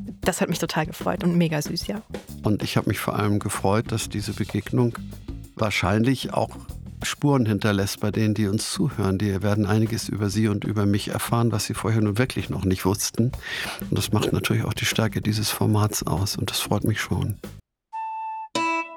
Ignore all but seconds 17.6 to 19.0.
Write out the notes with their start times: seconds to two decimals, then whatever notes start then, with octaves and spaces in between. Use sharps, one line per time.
17.93 A5
18.55 E4 E5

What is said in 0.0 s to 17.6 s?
das hat mich total gefreut und mega süß, ja. Und ich habe mich vor allem gefreut, dass diese Begegnung wahrscheinlich auch Spuren hinterlässt bei denen, die uns zuhören. Die werden einiges über sie und über mich erfahren, was sie vorher nun wirklich noch nicht wussten. Und das macht natürlich auch die Stärke dieses Formats aus und das freut mich schon.